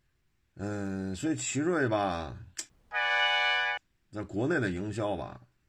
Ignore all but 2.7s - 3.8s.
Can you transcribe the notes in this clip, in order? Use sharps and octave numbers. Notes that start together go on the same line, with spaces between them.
B4 D5 F#5 G#5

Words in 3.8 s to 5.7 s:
在国内的营销吧，